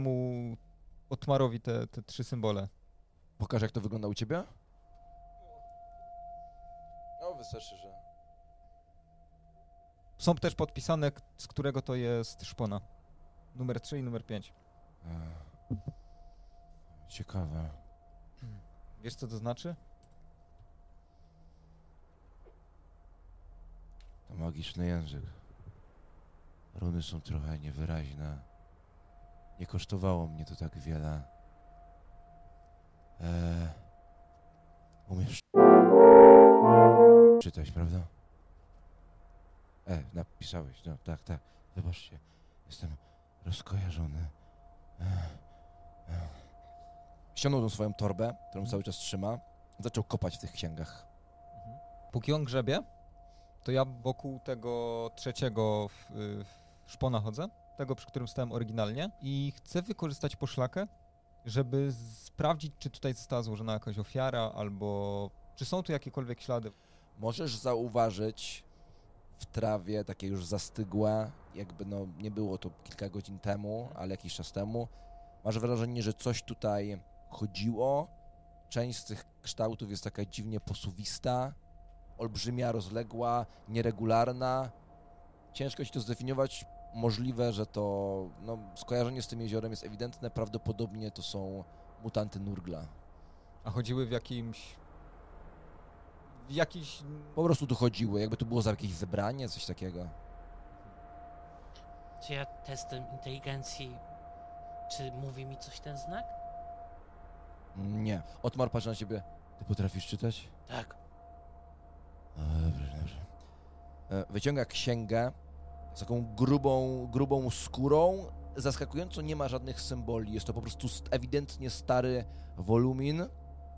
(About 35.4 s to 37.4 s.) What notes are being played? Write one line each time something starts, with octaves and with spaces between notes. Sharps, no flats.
A2 F#3 A3 B3 F4 G4
A3 C#4 G4 A4 A#4
A#2 A3 F4
A#3